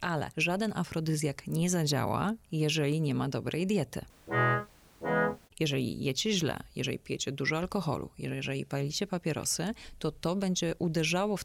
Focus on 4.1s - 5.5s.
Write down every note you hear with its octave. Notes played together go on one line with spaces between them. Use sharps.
E2 B2 G#3
E2 C#3 E3 G#3 B3